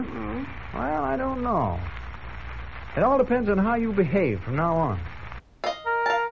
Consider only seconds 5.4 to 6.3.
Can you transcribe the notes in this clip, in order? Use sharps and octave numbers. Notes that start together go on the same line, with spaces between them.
D#5 F5
A#4
F5 A5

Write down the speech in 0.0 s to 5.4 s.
Mm-hmm. Well, I don't know. It all depends on how you behave from now on.